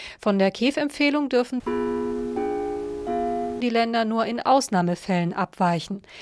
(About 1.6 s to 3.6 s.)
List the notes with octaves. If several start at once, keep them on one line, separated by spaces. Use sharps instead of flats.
B3 F4 G#4 B5
D4 F4 G#4 G5
B3 F4 G#4 F5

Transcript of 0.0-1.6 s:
Von der KEF-Empfehlung dürfen